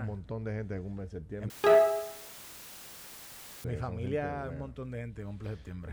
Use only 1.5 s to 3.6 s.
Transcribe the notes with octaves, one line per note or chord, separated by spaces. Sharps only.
G#4 E5